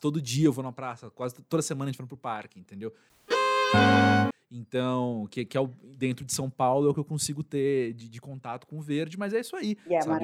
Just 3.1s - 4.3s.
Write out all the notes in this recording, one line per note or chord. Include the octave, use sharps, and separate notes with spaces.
G#4 C5
G#2 A#3 C#4 F#5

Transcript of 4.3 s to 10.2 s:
Então, que, que é o, dentro de São Paulo é o que eu consigo ter de, de contato com o verde, mas é isso aí, é sabe?